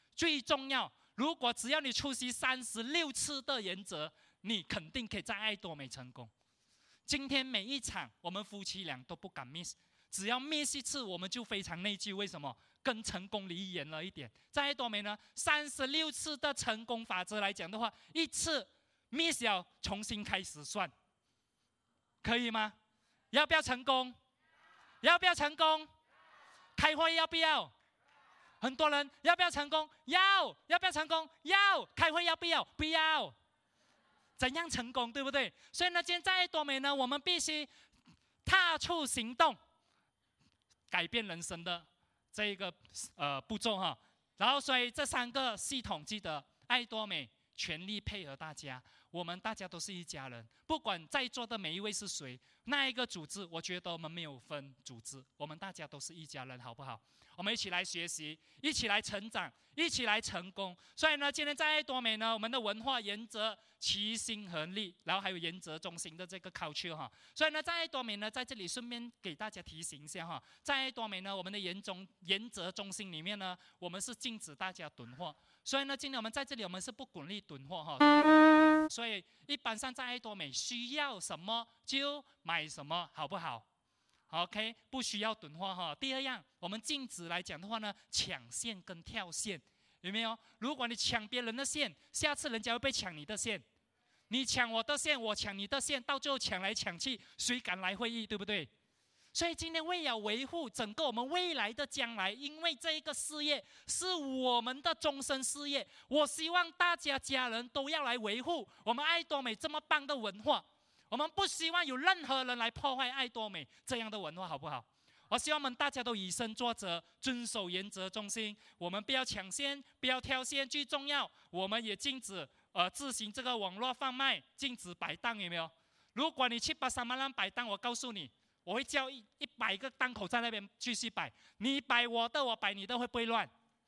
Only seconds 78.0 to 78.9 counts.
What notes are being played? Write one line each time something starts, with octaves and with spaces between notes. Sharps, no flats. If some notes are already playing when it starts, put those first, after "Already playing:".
Already playing: D4
D#4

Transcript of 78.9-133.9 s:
所以一般上在爱多美需要什么就买什么，好不好？OK，不需要囤货哈。第二样，我们禁止来讲的话呢，抢线跟跳线，有没有？如果你抢别人的线，下次人家会被抢你的线。你抢我的线，我抢你的线，到最后抢来抢去，谁敢来会议，对不对？所以今天为了维护整个我们未来的将来，因为这一个事业是我们的终身事业，我希望大家家人都要来维护我们爱多美这么棒的文化。我们不希望有任何人来破坏爱多美这样的文化，好不好？我希望我们大家都以身作则，遵守原则中心。我们不要抢先，不要挑先，最重要，我们也禁止呃自行这个网络贩卖，禁止摆档，有没有？如果你去巴沙马兰摆档，我告诉你，我会叫一一百个档口在那边继续摆，你摆我的，我摆你的，会不会乱？